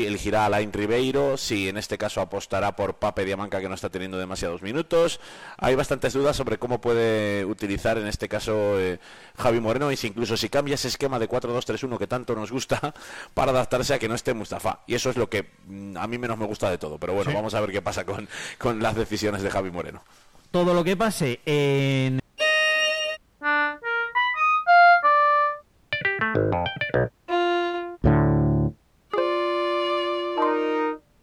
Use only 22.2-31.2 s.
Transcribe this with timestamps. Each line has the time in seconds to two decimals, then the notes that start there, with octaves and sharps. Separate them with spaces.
22.39 D#5 F7
23.44 D4
23.85 A#4
24.15 B5
24.36 D#6
24.68 F5
25.04 D5
25.93 D5
26.05 G4
26.21 A3
26.35 G#1
26.52 F2
26.66 G5
26.81 D5
26.94 B1
27.29 F4
28.04 D2 A2 D3
29.13 F4 G#4 C5 D5
30.38 D#4 A#4 A5 C6